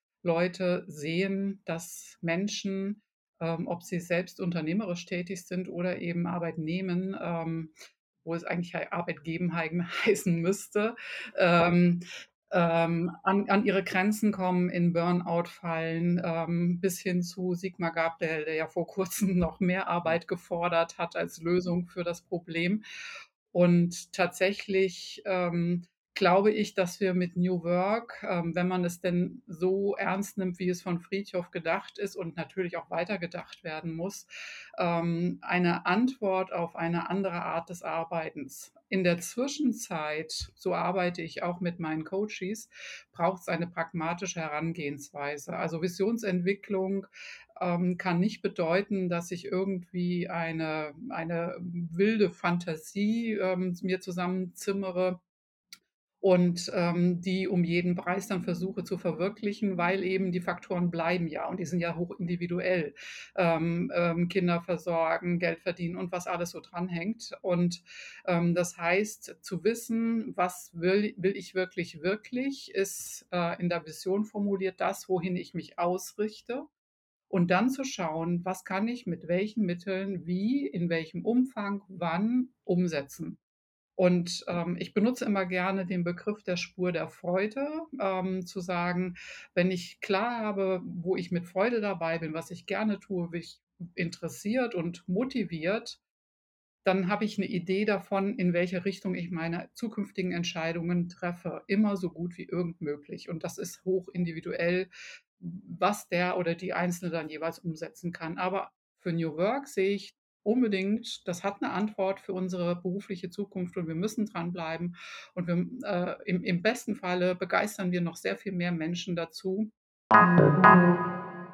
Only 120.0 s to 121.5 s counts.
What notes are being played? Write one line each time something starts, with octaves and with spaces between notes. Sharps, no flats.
A2 G#3
F3
A1 D3
F#3
A2 G#3
F3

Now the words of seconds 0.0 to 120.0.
Leute sehen, dass Menschen, ähm, ob sie selbst unternehmerisch tätig sind oder eben Arbeit nehmen, ähm, wo es eigentlich Arbeit geben heißen müsste, ähm, ähm, an, an ihre Grenzen kommen, in Burnout fallen, ähm, bis hin zu Sigmar Gabriel, der ja vor kurzem noch mehr Arbeit gefordert hat als Lösung für das Problem. Und tatsächlich ähm, glaube ich, dass wir mit New Work, ähm, wenn man es denn so ernst nimmt, wie es von Friedhoff gedacht ist und natürlich auch weitergedacht werden muss, ähm, eine Antwort auf eine andere Art des Arbeitens. In der Zwischenzeit, so arbeite ich auch mit meinen Coaches, braucht es eine pragmatische Herangehensweise. Also Visionsentwicklung ähm, kann nicht bedeuten, dass ich irgendwie eine, eine wilde Fantasie ähm, mir zusammenzimmere und ähm, die um jeden Preis dann versuche zu verwirklichen, weil eben die Faktoren bleiben ja und die sind ja hoch individuell. Ähm, ähm, Kinder versorgen, Geld verdienen und was alles so dranhängt. Und ähm, das heißt, zu wissen, was will, will ich wirklich, wirklich, ist äh, in der Vision formuliert das, wohin ich mich ausrichte und dann zu schauen, was kann ich mit welchen Mitteln, wie, in welchem Umfang, wann umsetzen. Und ähm, ich benutze immer gerne den Begriff der Spur der Freude, ähm, zu sagen, wenn ich klar habe, wo ich mit Freude dabei bin, was ich gerne tue, mich interessiert und motiviert, dann habe ich eine Idee davon, in welche Richtung ich meine zukünftigen Entscheidungen treffe, immer so gut wie irgend möglich. Und das ist hoch individuell, was der oder die Einzelne dann jeweils umsetzen kann. Aber für New Work sehe ich unbedingt, das hat eine Antwort für unsere berufliche Zukunft und wir müssen dranbleiben. Und wir, äh, im, im besten Falle begeistern wir noch sehr viel mehr Menschen dazu,